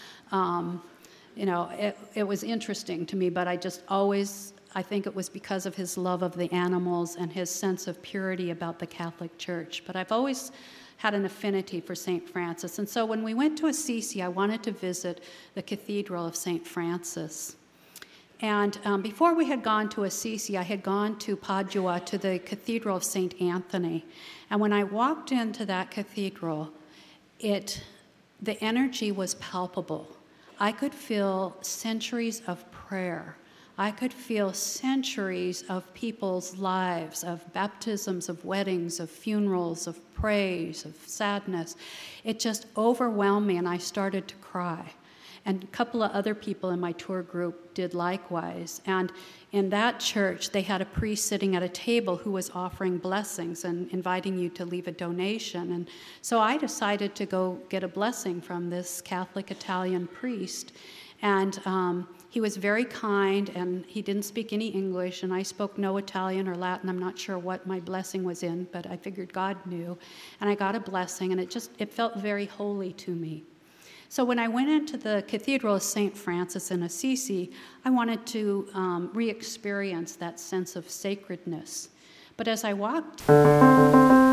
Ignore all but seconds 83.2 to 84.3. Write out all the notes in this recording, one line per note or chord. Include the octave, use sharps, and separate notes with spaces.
D3
D3
C4
D3
C4
C4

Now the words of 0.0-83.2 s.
um, you know, it, it was interesting to me, but I just always I think it was because of his love of the animals and his sense of purity about the Catholic Church. But I've always had an affinity for St. Francis. And so when we went to Assisi, I wanted to visit the Cathedral of St. Francis. And um, before we had gone to Assisi, I had gone to Padua to the Cathedral of St. Anthony. And when I walked into that cathedral, it, the energy was palpable. I could feel centuries of prayer I could feel centuries of people's lives, of baptisms, of weddings, of funerals, of praise, of sadness. It just overwhelmed me, and I started to cry. And a couple of other people in my tour group did likewise. And in that church, they had a priest sitting at a table who was offering blessings and inviting you to leave a donation. And so I decided to go get a blessing from this Catholic Italian priest. And um, he was very kind and he didn't speak any English, and I spoke no Italian or Latin. I'm not sure what my blessing was in, but I figured God knew. And I got a blessing, and it just it felt very holy to me. So when I went into the Cathedral of St. Francis in Assisi, I wanted to um, re experience that sense of sacredness. But as I walked